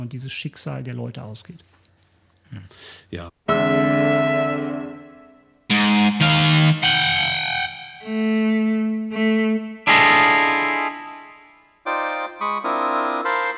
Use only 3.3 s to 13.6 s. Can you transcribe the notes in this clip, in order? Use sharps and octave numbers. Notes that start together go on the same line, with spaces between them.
E2 D3 G#3 C4 E5 E6
G#2
D#3 F5
F#5 G5
A3
A3
D4 E4 F4 G#4 A4 D#5
D#4 F4 C5 D5 G5 D6
G#3 B5 C#6 D#6
C4 D4 E4 F4 A#4 D#6
A#4 C5 F5 A5 B5 C6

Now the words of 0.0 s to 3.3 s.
und dieses Schicksal der Leute ausgeht. Ja,